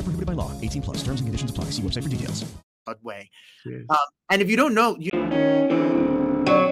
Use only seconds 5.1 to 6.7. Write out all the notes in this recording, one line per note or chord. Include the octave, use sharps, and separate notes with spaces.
D2 E3 F3
D#3 C#4
D3 E3 C4
D#1
F#3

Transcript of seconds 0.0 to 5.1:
prohibited by law. 18 plus. Terms and conditions apply. See website for details. Way. Yes. Um, and if you don't know, you